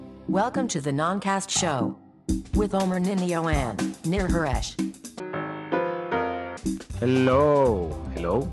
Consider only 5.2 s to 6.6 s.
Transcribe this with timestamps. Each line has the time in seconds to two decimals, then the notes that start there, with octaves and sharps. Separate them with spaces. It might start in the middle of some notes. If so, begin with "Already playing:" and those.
Already playing: D#3 F#3
5.33 G#1
5.72 F3 B4
6.11 F2 A#4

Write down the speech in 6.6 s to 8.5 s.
Hello. Hello.